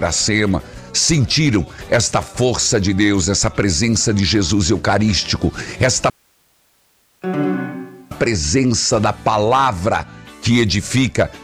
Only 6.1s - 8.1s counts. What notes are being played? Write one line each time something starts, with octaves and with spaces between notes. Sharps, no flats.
F#3
D3
F#3
C3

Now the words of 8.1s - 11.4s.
presença da palavra que edifica,